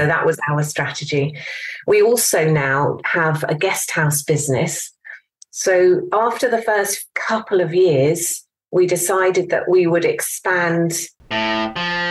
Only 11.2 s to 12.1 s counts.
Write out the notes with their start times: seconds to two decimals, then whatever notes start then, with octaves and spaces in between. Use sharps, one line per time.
11.31 A2
11.76 F3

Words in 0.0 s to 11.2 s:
So that was our strategy. We also now have a guest house business so after the first couple of years, we decided that we would expand